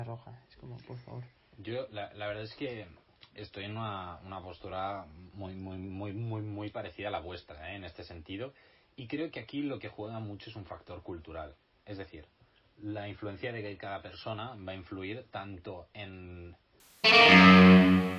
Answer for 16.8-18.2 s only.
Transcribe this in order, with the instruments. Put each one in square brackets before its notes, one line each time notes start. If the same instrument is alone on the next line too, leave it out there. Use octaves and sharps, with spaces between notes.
[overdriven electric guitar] A3
A#3
D#3
F#2